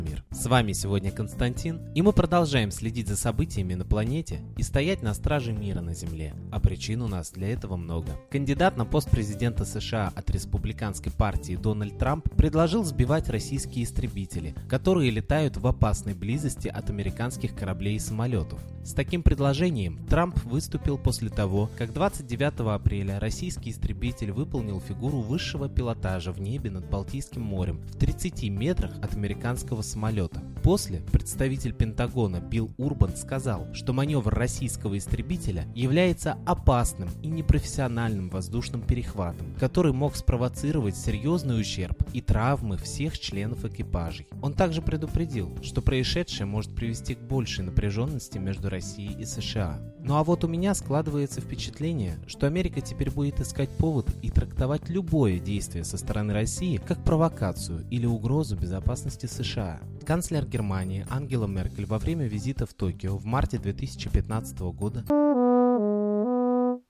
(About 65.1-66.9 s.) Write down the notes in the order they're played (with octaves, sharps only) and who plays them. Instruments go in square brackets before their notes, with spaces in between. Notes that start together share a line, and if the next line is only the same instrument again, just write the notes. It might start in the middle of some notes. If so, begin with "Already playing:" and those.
Already playing: [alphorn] D4
B3
G#3
B3